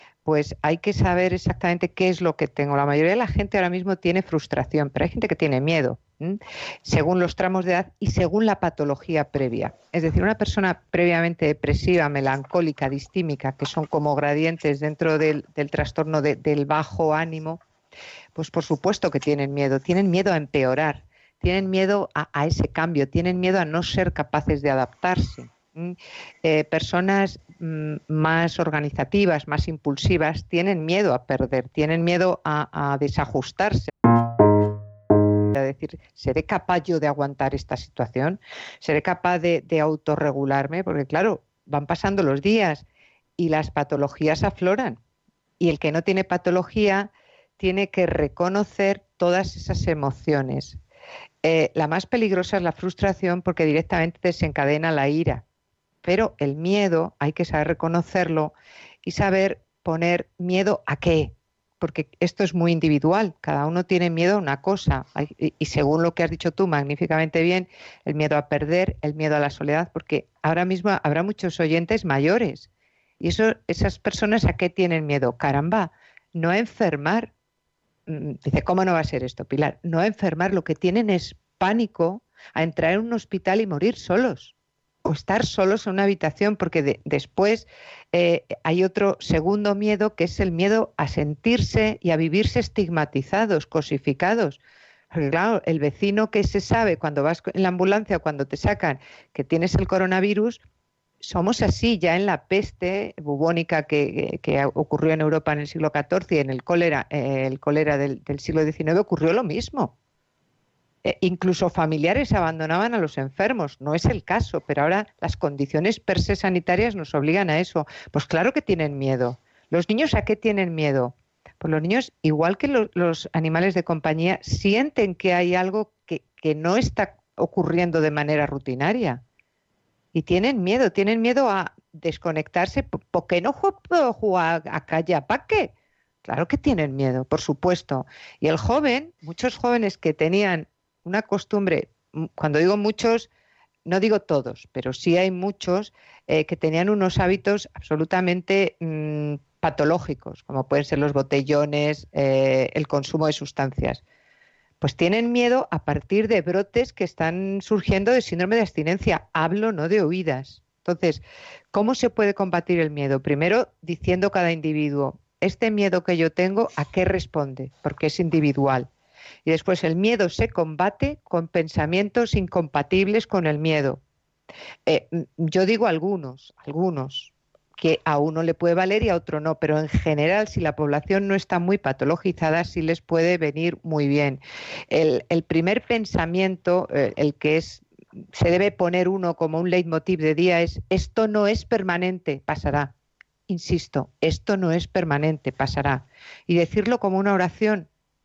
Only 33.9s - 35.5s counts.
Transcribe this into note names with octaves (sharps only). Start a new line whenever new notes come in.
A#2
G#2
G#2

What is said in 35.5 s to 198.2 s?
a decir, ¿seré capaz yo de aguantar esta situación? ¿Seré capaz de, de autorregularme? Porque claro, van pasando los días y las patologías afloran. Y el que no tiene patología tiene que reconocer todas esas emociones. Eh, la más peligrosa es la frustración porque directamente desencadena la ira pero el miedo hay que saber reconocerlo y saber poner miedo a qué, porque esto es muy individual, cada uno tiene miedo a una cosa, y según lo que has dicho tú magníficamente bien, el miedo a perder, el miedo a la soledad, porque ahora mismo habrá muchos oyentes mayores, y eso, esas personas a qué tienen miedo, caramba, no enfermar. Mm, dice, ¿cómo no va a ser esto, Pilar? No enfermar, lo que tienen es pánico a entrar en un hospital y morir solos o estar solos en una habitación, porque después eh, hay otro segundo miedo que es el miedo a sentirse y a vivirse estigmatizados, cosificados. Porque claro, el vecino que se sabe cuando vas en la ambulancia, cuando te sacan que tienes el coronavirus, somos así ya en la peste bubónica que, ocurrió en Europa en el siglo XIV y en el cólera, eh, el cólera del, del siglo XIX ocurrió lo mismo. Eh, incluso familiares abandonaban a los enfermos. No es el caso, pero ahora las condiciones per se sanitarias nos obligan a eso. Pues claro que tienen miedo. ¿Los niños a qué tienen miedo? Pues los niños, igual que los animales de compañía, sienten que hay algo que, no está ocurriendo de manera rutinaria. Y tienen miedo, tienen miedo a desconectarse. ¿Por qué no puedo jugar a calle para qué? Claro que tienen miedo, por supuesto. Y el joven, muchos jóvenes que tenían una costumbre, cuando digo muchos, no digo todos, pero sí hay muchos eh, que tenían unos hábitos absolutamente mm, patológicos, como pueden ser los botellones, eh, el consumo de sustancias. Pues tienen miedo a partir de brotes que están surgiendo de síndrome de abstinencia. Hablo no de oídas. Entonces, ¿cómo se puede combatir el miedo? Primero, diciendo cada individuo, este miedo que yo tengo, ¿a qué responde? Porque es individual. Y después el miedo se combate con pensamientos incompatibles con el miedo. Eh, yo digo algunos, algunos, que a uno le puede valer y a otro no, pero en general, si la población no está muy patologizada, sí les puede venir muy bien. El, primer pensamiento, eh, el que es se debe poner uno como un leitmotiv de día es esto no es permanente, pasará. Insisto, esto no es permanente, pasará. Y decirlo como una oración,